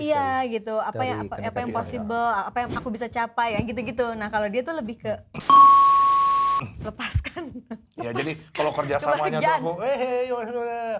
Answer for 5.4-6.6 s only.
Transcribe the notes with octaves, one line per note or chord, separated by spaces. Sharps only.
C#6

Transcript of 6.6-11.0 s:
lepaskan. Ya jadi kalau kerjasamanya tuh aku, eh, hey, yo, yo, yo,